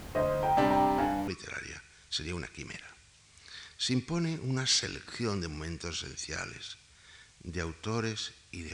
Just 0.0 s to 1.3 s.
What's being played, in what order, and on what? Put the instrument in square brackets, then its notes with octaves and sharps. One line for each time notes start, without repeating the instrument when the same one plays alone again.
[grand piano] D2 [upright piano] C5 D#5
[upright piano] G5 A#5
[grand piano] C3 G3 D4 G4
[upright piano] G5 A#5
[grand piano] G2 [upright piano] F5 G#5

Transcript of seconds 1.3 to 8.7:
literaria sería una quimera se impone una selección de momentos esenciales, de autores y de